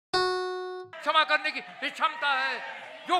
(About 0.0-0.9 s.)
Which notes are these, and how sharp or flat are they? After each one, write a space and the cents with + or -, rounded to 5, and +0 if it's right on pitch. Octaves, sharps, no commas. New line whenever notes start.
F#4 -15